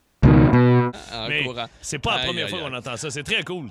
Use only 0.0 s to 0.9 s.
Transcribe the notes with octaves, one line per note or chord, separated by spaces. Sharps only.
C#2 B2 D#3
B2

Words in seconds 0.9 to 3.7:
courant, en Mais c'est pas la Aïe, première aïe, fois aïe. qu'on entend ça. C'est très cool.